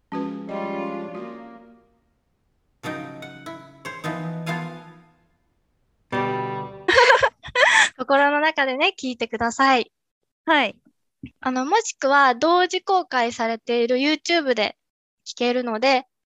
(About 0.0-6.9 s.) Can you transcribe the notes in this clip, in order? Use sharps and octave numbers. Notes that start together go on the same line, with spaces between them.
F3 G#3 C#4 F#4 B4
G3 C#4 F4 D#5
D4
A#3 F#4
C#3 F3 F#3 D#4 G5
F#5
E4
C5 C#5
E3 F3 B3 D#4
F3 B3 F4 A4 F5 G#5
D2 B2 G3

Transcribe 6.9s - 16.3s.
心の中でね、聞いてください。はい。あの、もしくは同時公開されている YouTube で 聞けるので、